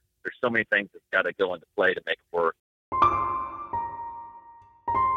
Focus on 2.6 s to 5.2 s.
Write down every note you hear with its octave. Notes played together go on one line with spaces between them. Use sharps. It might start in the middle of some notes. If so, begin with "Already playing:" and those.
C6
D6
C6
A#5
A#5
C6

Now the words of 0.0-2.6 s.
There's so many things that's got to go into play to make it work.